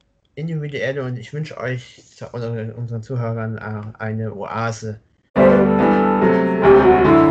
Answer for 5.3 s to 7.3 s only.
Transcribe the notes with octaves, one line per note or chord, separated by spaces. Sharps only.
D2 D3 G3 B3 D4 C5 E5
B4 D5
G4
A4
G2 E3 B3
C3 F#3 A3
A4
E1 D2 C3 G4
F#4
F#2 D3 E4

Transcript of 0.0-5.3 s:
individuelle und ich wünsche euch, unseren Zuhörern, äh, eine Oase